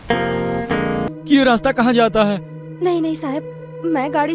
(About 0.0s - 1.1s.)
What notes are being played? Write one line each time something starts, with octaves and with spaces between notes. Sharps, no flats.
F2 C3 F3 A#3
F2 D3 G#3 A#3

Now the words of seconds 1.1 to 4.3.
कि ये रास्ता कहाँ जाता है। नहीं नहीं साहब मैं गाड़ी